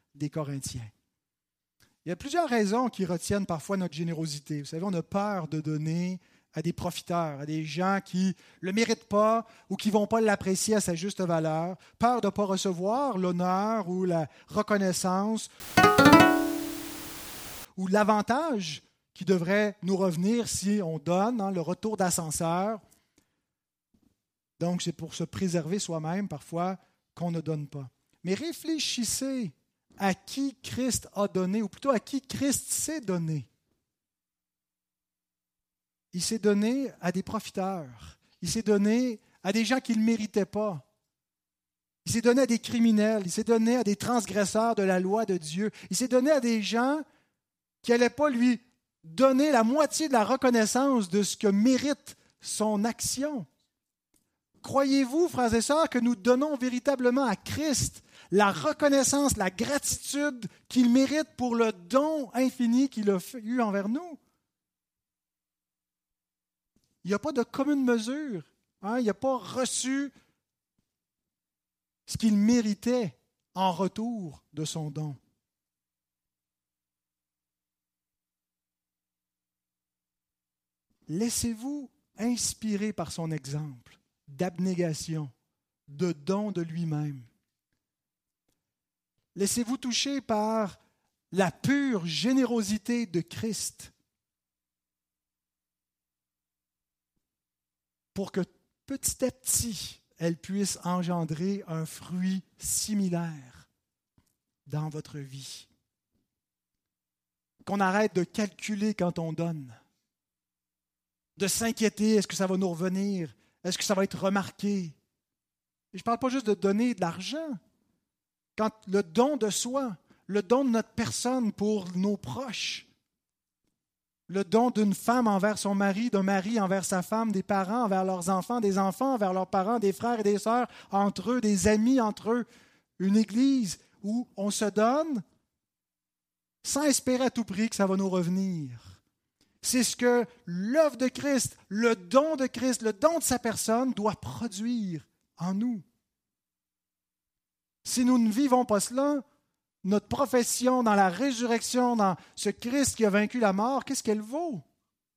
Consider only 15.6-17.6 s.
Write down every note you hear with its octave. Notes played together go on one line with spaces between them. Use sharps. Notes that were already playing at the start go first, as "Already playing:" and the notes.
F#4
G#4
C#4
D4
E4
F#4